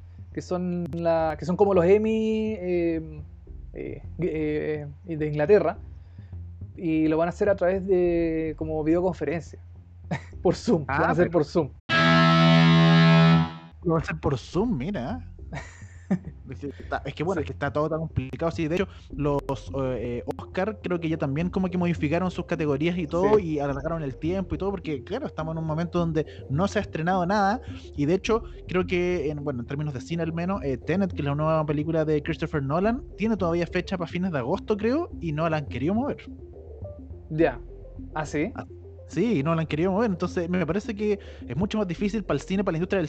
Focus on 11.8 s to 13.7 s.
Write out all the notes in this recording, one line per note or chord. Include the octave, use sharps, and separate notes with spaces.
E2 E4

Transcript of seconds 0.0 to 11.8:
que son la, que son como los Emmy eh, eh, eh, de Inglaterra, y lo van a hacer a través de como videoconferencia, por Zoom. lo van Ah, a hacer pero- por Zoom.